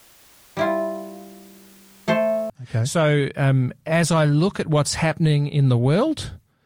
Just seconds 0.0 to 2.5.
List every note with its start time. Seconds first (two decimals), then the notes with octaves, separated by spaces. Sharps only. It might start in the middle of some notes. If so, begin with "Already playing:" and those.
0.57 G3 E4 F4
2.08 A3 A4 C5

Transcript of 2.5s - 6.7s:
Okay. So um, as I look at what's happening in the world,